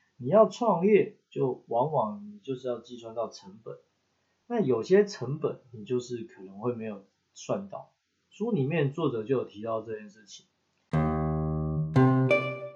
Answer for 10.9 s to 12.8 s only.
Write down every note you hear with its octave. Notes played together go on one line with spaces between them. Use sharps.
D#2
C3
D5